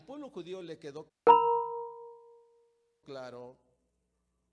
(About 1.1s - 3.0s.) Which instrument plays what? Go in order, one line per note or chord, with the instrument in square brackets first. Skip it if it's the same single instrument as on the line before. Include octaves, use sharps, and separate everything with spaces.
[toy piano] A#4 A#5 B5